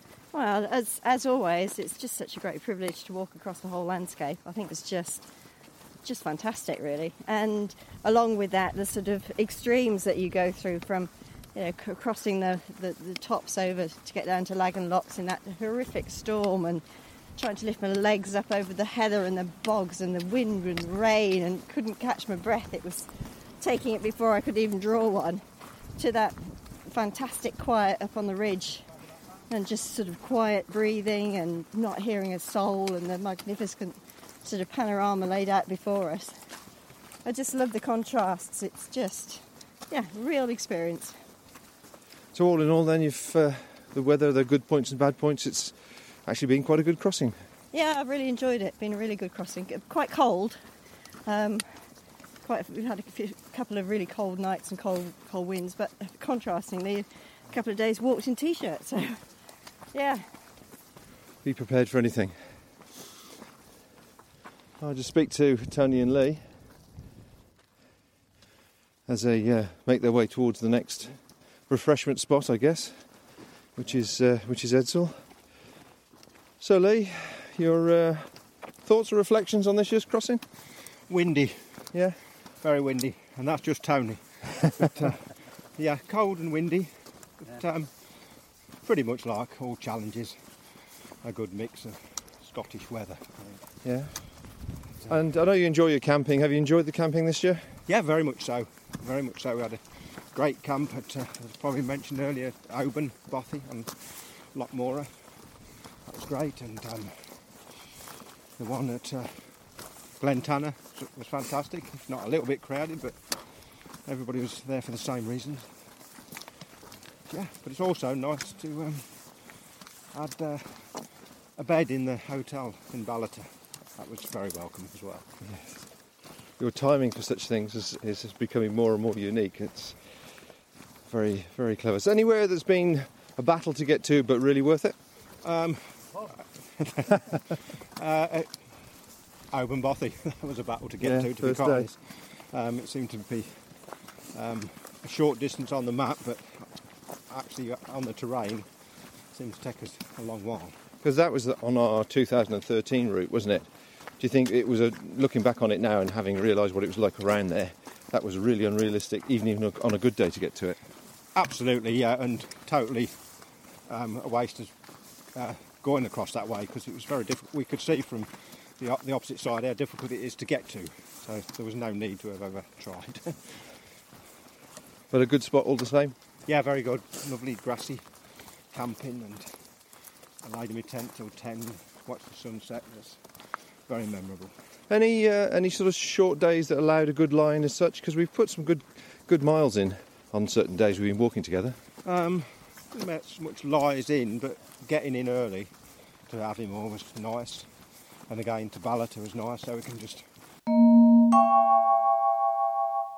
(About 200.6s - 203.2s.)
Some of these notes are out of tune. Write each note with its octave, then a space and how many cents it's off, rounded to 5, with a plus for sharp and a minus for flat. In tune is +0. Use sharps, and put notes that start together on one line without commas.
A#3 +0 D#5 +10
E5 +45 G5 +25 C#6 +0